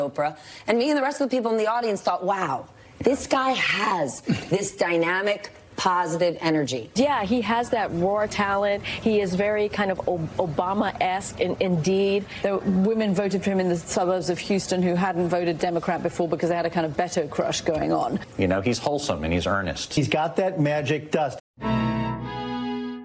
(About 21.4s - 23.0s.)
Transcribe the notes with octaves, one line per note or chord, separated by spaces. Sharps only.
B1 C3 D#3 A3 E4 A#5
B3 G#4